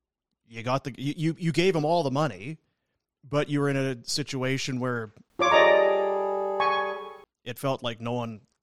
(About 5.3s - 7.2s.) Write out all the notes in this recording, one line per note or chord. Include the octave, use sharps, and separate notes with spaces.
F4 C#5 D6
G3 G#4 A4 D5 D#5 A#5
G#5 C#6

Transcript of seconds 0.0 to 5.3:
you got the you, you you gave him all the money, but you were in a situation where